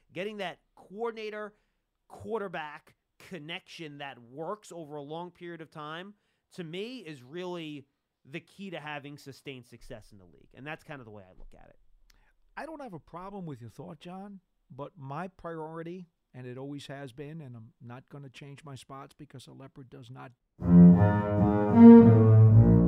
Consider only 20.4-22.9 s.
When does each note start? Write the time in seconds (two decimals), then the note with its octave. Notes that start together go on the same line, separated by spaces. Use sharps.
20.63 F2
20.96 G#2
21.38 G#2
21.73 A#3
22.06 A2
22.52 A#1